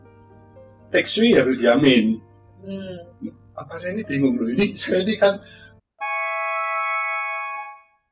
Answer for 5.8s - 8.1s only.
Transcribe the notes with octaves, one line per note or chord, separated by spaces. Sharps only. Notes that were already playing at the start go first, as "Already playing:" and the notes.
E5 G#5 C#6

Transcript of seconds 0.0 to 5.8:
tax free harus dijamin. Hmm. Apa saya ini bingung dulu, ini saya ini kan